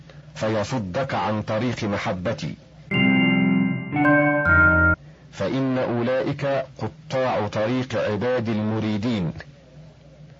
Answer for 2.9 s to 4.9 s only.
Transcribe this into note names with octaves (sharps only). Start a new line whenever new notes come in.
C3 F3 G3 C7 F7
D3 D4 F#5
D5 C6 G6
F2 D#4 F6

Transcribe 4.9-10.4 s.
فإن أولئك قطاع طريق عبادي المريدين.